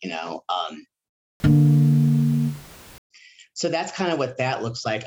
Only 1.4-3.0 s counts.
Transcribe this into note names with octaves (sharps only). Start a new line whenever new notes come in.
D3 A#3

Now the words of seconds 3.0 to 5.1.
so that's kind of what that looks like.